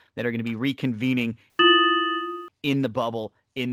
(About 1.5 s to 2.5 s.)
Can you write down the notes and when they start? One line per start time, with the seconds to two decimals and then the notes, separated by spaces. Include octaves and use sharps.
1.59 E4 F4 D#6 A6 E7 F#7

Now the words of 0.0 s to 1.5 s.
that are gonna be reconvening